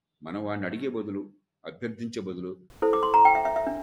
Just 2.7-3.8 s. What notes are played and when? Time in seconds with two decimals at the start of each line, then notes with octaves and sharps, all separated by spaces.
2.82 E4 A4 C5
2.93 D6
3.03 C6
3.14 A#5
3.25 G5
3.35 E5
3.45 E5
3.56 E5
3.67 D4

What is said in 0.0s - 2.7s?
మనం వాడిని అడిగే బదులు అభ్యర్థించే బదులు